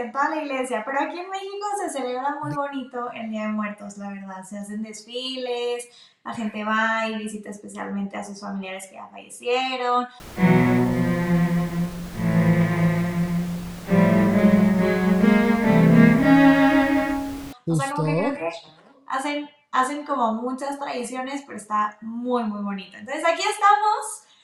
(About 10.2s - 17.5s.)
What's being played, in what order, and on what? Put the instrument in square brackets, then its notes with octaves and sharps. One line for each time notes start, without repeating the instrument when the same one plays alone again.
[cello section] B2 E3 F#3
F3
A2 E3 F3
A2 E3 F3 G3
F#3 G#3
F#3 G#3
G#3 A#3
C3 E3 G3 A3
G#3 A#3
C#4 D#4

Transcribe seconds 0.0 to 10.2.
en toda la iglesia. Pero aquí en México se celebra muy bonito el Día de Muertos, la verdad. Se hacen desfiles, la gente va y visita especialmente a sus familiares que ya fallecieron.